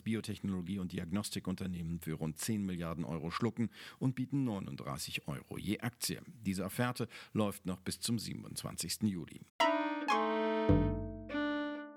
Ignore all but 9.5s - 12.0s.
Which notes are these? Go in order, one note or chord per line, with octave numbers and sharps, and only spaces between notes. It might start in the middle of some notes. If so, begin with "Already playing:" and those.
D4 D#4 E5 A#5 B5
A3 D#4 G#5 C6 C#6
G#1 G2
D4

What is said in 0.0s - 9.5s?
Biotechnologie- und Diagnostikunternehmen für rund 10 Milliarden Euro schlucken und bieten 39 Euro je Aktie. Diese Offerte läuft noch bis zum 27. Juli.